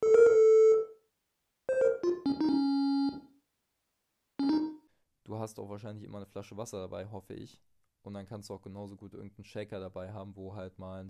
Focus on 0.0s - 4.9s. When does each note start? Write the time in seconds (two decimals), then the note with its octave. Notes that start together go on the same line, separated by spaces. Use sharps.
0.03 A4
0.14 A#4
0.26 A4
1.69 C5
1.81 A#4
2.03 F4
2.26 C#4
2.41 D#4
2.49 C#4
4.39 C#4
4.49 D#4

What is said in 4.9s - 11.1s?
du hast auch wahrscheinlich immer eine Flasche Wasser dabei, hoffe ich. Und dann kannst du auch genauso gut irgendeinen Shaker dabei haben, wo halt mal ein